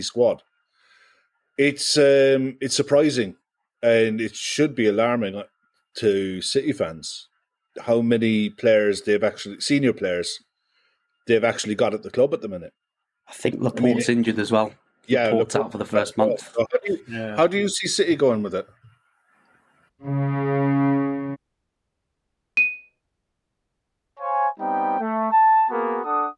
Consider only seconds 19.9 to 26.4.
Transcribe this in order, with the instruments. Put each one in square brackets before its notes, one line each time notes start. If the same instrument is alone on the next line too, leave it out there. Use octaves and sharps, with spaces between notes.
[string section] C#3
[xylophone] D#7
[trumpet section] C5 C#5 F5 G#5
G3 B3 C4 D#4 G5
A3
A5
A#3 B3 F#4 G#4 A#4
D4 A4 F#5 D#6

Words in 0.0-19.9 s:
squad, it's um, it's surprising, and it should be alarming to City fans how many players they've actually senior players they've actually got at the club at the minute. I think Laporte's injured as well. Yeah, Laporte's Laporte- out for the first month. How, do you, yeah. how do you see City going with it?